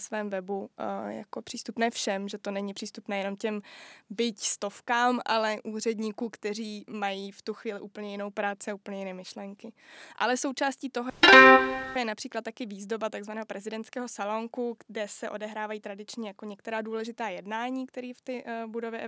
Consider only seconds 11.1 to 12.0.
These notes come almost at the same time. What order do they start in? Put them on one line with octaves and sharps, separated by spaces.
F4 G4 C4